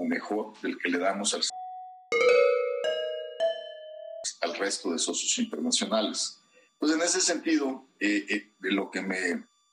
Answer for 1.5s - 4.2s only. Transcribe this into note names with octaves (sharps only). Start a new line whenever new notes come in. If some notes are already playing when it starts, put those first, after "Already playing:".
Already playing: F#5
A#4
B4
C#5
D#5
E5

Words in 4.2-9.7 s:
al, resto de socios internacionales. Pues en ese sentido, eh, eh, lo que me